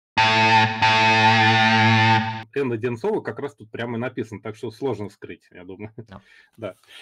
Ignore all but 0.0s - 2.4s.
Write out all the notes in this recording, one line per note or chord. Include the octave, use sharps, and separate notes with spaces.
A2
A2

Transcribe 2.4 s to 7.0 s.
Н. Одинцова как раз тут прямо и написано, так что сложно скрыть, я думаю. Да. да.